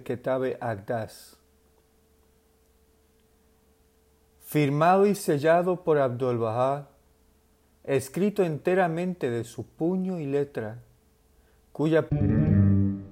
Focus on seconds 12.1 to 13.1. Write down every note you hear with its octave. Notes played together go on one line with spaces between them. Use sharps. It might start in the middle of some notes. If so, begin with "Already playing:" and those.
D3
G#2
A2
D#3
G2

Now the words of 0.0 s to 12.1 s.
Ketabe Agdas. Firmado y sellado por Abdul Baha, escrito enteramente de su puño y letra, cuya